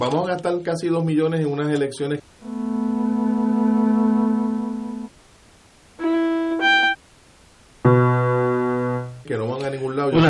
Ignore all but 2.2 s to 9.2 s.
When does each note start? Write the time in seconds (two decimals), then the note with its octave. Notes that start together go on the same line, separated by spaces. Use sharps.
2.43 A3 B3
6.00 E4
6.61 G5
7.85 B2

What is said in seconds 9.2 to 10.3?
que no van a ningún lado. Yo Una